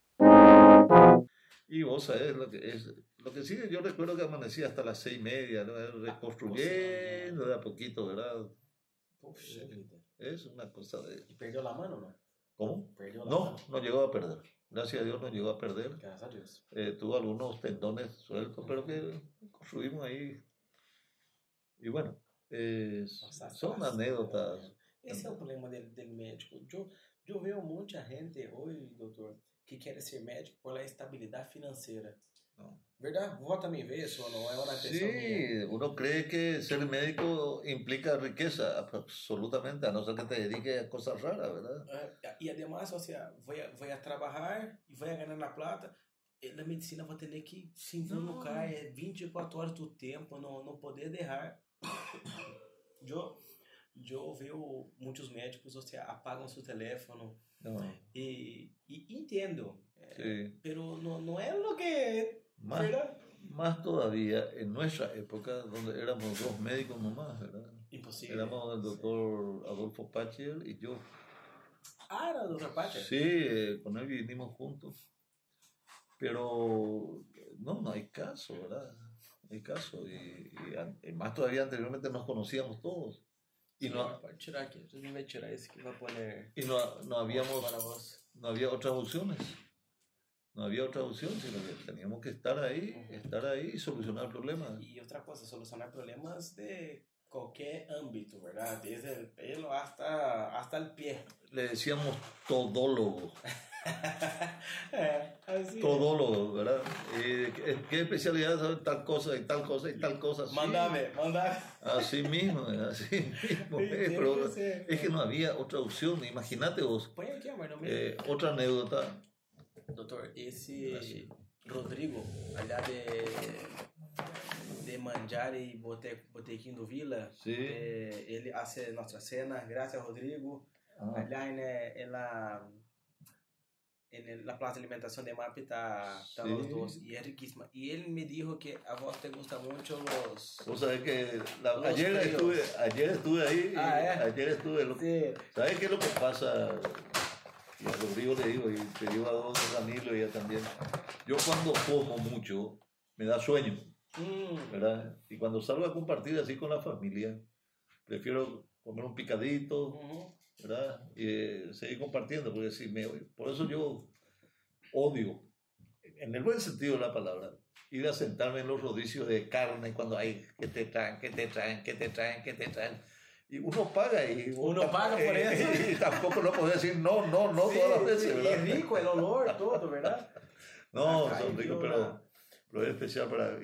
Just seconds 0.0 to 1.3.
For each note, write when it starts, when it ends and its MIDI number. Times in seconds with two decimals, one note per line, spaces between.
0.21 0.81 45
0.21 0.81 56
0.21 0.81 60
0.21 0.81 61
0.21 0.81 63
0.90 1.14 47
0.90 1.14 52
0.90 1.14 53
0.90 1.14 59
0.90 1.14 68
0.90 1.14 71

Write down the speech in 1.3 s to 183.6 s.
Y vos sabés lo que es. Lo que sí, yo recuerdo que amanecía hasta las seis y media, ¿no? reconstruyendo de a poquito, ¿verdad? Vida. Es una cosa de. ¿Y perdió la mano no? ¿Cómo? Perdió la No, mano. no llegó a perder. Gracias a Dios no llegó a perder. Gracias a Dios. Eh, tuvo algunos tendones sueltos, pero que construimos ahí. Y bueno, es- Nossa, son anécdotas. né? Esse é o problema del, del médico. Eu, eu vejo muita gente hoje, doutor, que quer ser médico pela estabilidade financeira. No. Verdade? Vos também vê isso ou não? É uma impressão minha. Sí, uno cree que ser médico implica riqueza, absolutamente, a no ser que te dediques a cosas raras, ¿verdad? É, E además, ou seja, vou, a- vou a trabalhar e vou a ganhar na plata. E Na medicina vou ter que se involucrar é 24 horas do tempo, não, não poder errar. Eu, eu vejo muitos médicos, ou seja, apagam seu teléfono No, e, e entendo. sí. Pero no, no es lo que Más, más todavía en nuestra época, donde éramos dos médicos nomás, ¿verdad? Imposible. Éramos el doctor Adolfo Pacher y yo. Ah, era de otra parte. Sí, eh, con él vinimos juntos. Pero no, no hay caso, ¿verdad? No hay caso. Y, y an- y más todavía anteriormente nos conocíamos todos. Y no, y no, no habíamos no había otras opciones. No había otra opción, sino que teníamos que estar ahí, estar ahí y solucionar el problema. E outra coisa, solucionar problemas de qualquer âmbito, ¿verdad? Desde el pelo hasta, hasta el pie. Le decíamos todólogo, assim. todólogo, ¿verdad? Eh, ¿qué, especialidad sabe tal cosa y tal cosa y tal cosa? Sí, Mandame, mandame. Así mismo, así mismo. Eh, pero es que no había otra opción. Imagínate vos, meio. eh, otra anécdota. Doutor, esse Graças. Rodrigo, allá de, de Manjari Bote, Botequim do Vila, Sí. eh, ele hace nuestra cena, gracias Rodrigo. Ah, Allá en, eh, en la plaza de alimentación de Mapi está, Sí. los dos y es riquísima. Y él me dijo que a vos te gustan mucho los... Vos sabés que la- Los ayer, fríos. estuve, ayer estuve ahí. Ah, ¿eh? Ayer estuve. lo- Sí. ¿Sabes qué es lo que pasa? Y a Rodrigo le digo, y te digo a don Danilo y a también. Yo cuando como mucho, me da sueño, Mm, ¿verdad? Y cuando salgo a compartir así con la familia, prefiero comer un picadito. ¿verdad? Y eh, seguir compartiendo, porque si me... Por eso yo odio, en el buen sentido de la palabra, ir a sentarme en los rodicios de carne cuando hay que te traen, que te traen, que te traen, que te traen. Y uno paga y Uno paga por eso. Y, tampoco lo puede decir no, no, no Sí, todas las veces, sí, y ¿verdad? es rico el olor, todo, ¿verdad? No, Acá son ricos, pero, pero es especial para...